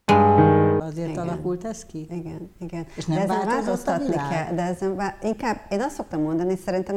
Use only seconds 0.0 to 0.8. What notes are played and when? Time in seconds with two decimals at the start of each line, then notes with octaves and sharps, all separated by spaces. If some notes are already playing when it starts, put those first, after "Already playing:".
0.08 G2 G#3
0.38 D#3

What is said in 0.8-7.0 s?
Azért igen. alakult ez ki? Igen, igen. És nem de ezen változtatni kell, de ezen vá- inkább, én azt szoktam mondani, szerintem